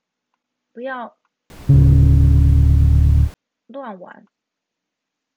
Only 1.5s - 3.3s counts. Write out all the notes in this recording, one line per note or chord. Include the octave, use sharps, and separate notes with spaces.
D1 C#3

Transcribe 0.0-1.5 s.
不要